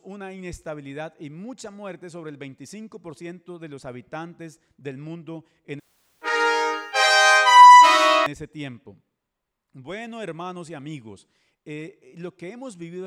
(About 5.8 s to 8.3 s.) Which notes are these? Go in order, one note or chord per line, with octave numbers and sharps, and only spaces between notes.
D#4 G#4 A#4
G#4 C5 D#5 G5
B5
D#4 E4 F#4 D#5 E5